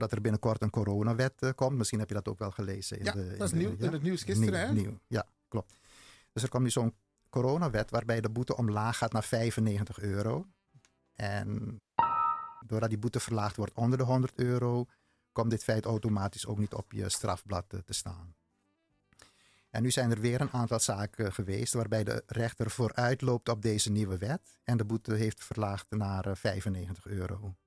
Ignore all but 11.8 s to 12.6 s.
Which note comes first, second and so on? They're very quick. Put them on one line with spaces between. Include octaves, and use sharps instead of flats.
A#5 E6 D#6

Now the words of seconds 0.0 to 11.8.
dat er binnenkort een coronawet eh, komt. Misschien heb je dat ook wel gelezen. In Ja, de, dat is de- nieuw- in het nieuws gisteren, nieuw, hè? Nieuw, ja, klopt. Dus er komt nu zo'n coronawet waarbij de boete omlaag gaat naar 95 euro. En